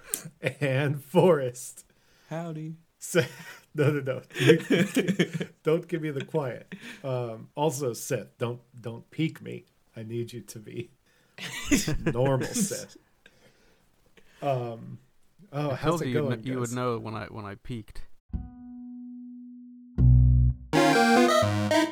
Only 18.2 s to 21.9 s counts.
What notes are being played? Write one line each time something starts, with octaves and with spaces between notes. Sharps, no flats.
B3
B1
D#3 C#4 F4
A#3 G5
B3 F4
D#5 E5
G#2
D#4 E4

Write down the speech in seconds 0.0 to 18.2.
and Forrest. Howdy. Seth, no, no, no, don't give me the quiet. Um, also, Seth, don't don't peek me. I need you to be normal, Seth. Um, oh, I how's told it you going? you'd kn- you would guys? know when I when I peaked.